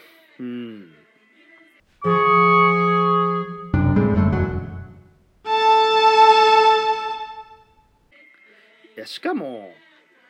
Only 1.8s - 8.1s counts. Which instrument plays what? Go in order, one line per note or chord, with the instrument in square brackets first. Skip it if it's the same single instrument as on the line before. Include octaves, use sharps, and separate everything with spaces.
[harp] F3 [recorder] G#4 [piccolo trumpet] C#6
[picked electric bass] F#1 F#2 C3 D4
A2 G3 G#3 C4
F#1 F#2 D3 A3
E1 F#2 F#3
[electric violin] A4 A5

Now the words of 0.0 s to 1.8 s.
うん。